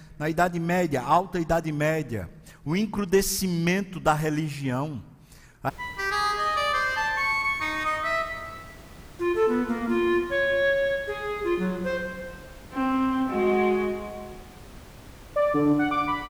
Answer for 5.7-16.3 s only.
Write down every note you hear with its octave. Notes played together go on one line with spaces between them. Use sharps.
B5
G4
G#4
D#5
D5
C5
A5
C#6
C#6
D#4
D#5
E5
F4
A4
B3
A#3
F4
C#5
G#4
F4
F#3
C5
C4
G#3 F#4
D5
D3
F#5
D6
B5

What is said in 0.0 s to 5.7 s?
na Idade Média, alta Idade Média, o encrudecimento da religião. A